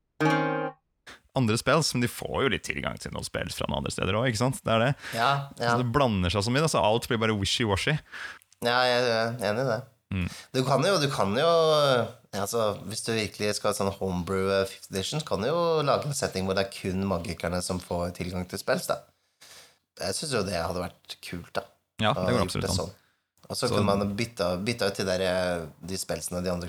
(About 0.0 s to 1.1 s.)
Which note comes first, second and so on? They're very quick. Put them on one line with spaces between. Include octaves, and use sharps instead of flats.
D#3 C#4 C4